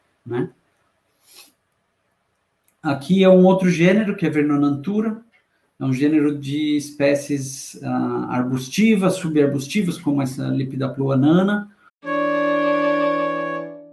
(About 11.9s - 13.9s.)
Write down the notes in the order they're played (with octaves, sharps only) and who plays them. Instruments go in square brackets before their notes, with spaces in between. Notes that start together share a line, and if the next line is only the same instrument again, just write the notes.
[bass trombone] E3 [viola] D4 [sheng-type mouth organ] C#5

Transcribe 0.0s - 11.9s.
né? Aqui é um outro gênero, que é Vernonantura, é um gênero de espécies uh, arbustivas, subarbustivas, como essa Lepidoploa nana,